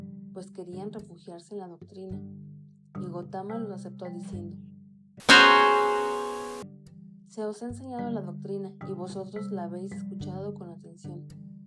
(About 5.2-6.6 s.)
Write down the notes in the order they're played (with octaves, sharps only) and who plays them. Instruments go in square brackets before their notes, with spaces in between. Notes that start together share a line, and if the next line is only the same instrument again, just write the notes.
[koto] B3 C#4 F#4 G#4 C5 A#5